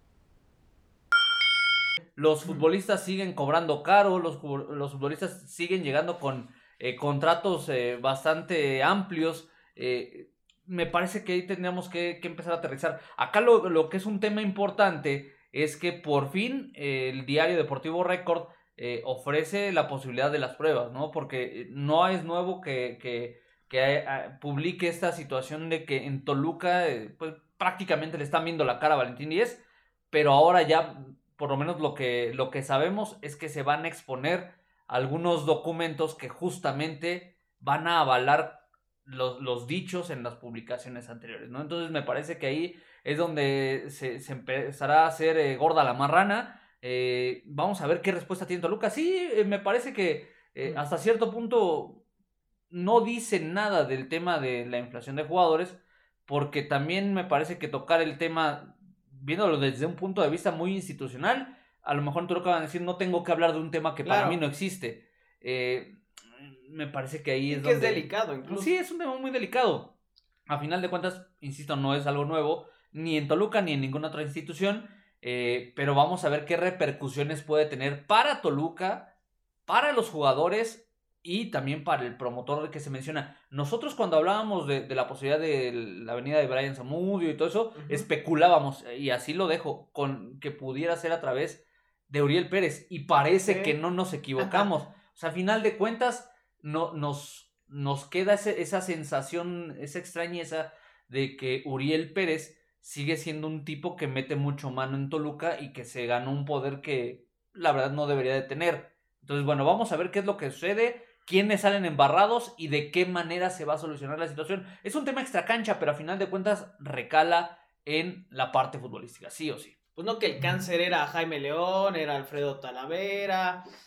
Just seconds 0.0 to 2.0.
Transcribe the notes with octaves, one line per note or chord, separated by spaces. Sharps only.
F6
C#7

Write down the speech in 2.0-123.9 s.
los futbolistas siguen cobrando caro, los, los futbolistas siguen llegando con eh, contratos eh, bastante amplios. Eh, me parece que ahí tendríamos que, que empezar a aterrizar. Acá lo, lo, que es un tema importante es que por fin el diario Deportivo Record ofrece la posibilidad de las pruebas, ¿no? Porque no es nuevo que, que, que publique esta situación de que en Toluca, pues prácticamente le están viendo la cara a Valentín Díez, pero ahora ya, por lo menos lo que, lo que sabemos es que se van a exponer algunos documentos que justamente van a avalar los, los dichos en las publicaciones anteriores, ¿no? Entonces me parece que ahí es donde se, se empezará a hacer eh, gorda la marrana. Eh, vamos a ver qué respuesta tiene Toluca. Sí, eh, me parece que eh, hasta cierto punto no dice nada del tema de la inflación de jugadores, porque también me parece que tocar el tema, viéndolo desde un punto de vista muy institucional, a lo mejor tú lo van a decir, no tengo que hablar de un tema que para mí no existe. Eh, me parece que ahí es que es delicado, incluso. Sí, es un tema muy delicado. A final de cuentas, insisto, no es algo nuevo, ni en Toluca ni en ninguna otra institución, eh, pero vamos a ver qué repercusiones puede tener para Toluca, para los jugadores y también para el promotor que se menciona. Nosotros cuando hablábamos de, la posibilidad de la venida de Brian Zamudio y todo eso, especulábamos, y así lo dejo, con que pudiera ser a través de Uriel Pérez. Y parece que no nos equivocamos. o sea, a final de cuentas, no, nos, nos queda esa sensación, esa extrañeza de que Uriel Pérez sigue siendo un tipo que mete mucho mano en Toluca y que se ganó un poder que la verdad no debería de tener. Entonces, bueno, vamos a ver qué es lo que sucede quiénes salen embarrados y de qué manera se va a solucionar la situación. Es un tema extra cancha, pero a final de cuentas recala en la parte futbolística, sí o sí. Pues no que el cáncer era Jaime León, era Alfredo Talavera.